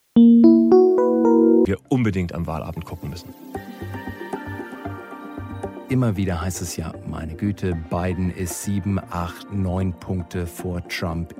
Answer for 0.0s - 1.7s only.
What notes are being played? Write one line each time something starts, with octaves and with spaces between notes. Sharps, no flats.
A#3
E4
F#4
B4
A#4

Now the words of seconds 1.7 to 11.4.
wir unbedingt am Wahlabend gucken müssen. Immer wieder heißt es ja, meine Güte, Biden ist sieben, acht, neun Punkte vor Trump